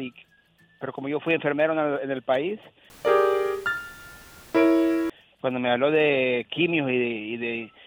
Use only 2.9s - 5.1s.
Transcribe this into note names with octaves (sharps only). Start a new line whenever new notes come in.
G4 G#4 A#4 D5
F6 A6
E4 A#4 C#5 D7